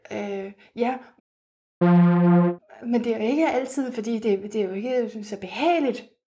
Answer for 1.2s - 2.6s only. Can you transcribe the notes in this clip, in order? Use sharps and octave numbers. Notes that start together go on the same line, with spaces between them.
F3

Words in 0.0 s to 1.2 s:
Øh, ja,